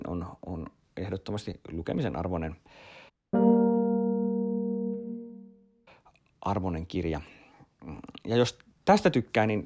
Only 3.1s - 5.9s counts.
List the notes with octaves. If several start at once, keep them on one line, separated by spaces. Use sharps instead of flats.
G3 A#3 A#4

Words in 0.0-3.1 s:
on, on ehdottomasti lukemisen arvoinen,